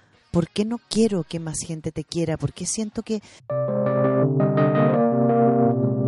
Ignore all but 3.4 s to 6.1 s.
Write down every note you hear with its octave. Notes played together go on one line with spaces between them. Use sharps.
C3 D5
G#3 C5
C3 D5
C3 D5
D3
G3 D#5
D3 D#5
A#3 D#5
C5
A#3 D5
C3
A#3
C3
A#2
G#3